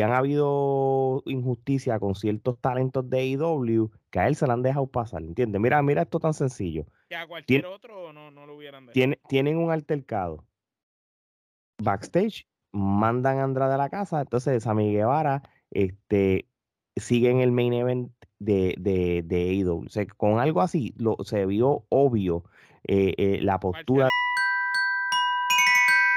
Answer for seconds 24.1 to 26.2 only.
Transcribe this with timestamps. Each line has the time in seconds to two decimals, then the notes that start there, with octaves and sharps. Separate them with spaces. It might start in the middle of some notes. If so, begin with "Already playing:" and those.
Already playing: B5 B6
24.37 G6
24.75 G6
25.12 B5
25.50 B5 D#7
25.58 C#7
25.67 B6
25.75 C#7
25.88 G6